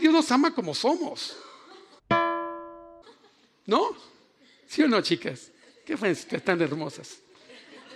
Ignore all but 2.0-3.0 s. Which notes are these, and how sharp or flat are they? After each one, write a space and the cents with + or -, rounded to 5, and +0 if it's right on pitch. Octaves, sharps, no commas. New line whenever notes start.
E4 +40 D5 -5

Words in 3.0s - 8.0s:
¿No? ¿Sí o no, chicas? ¿Qué fue? Están hermosas.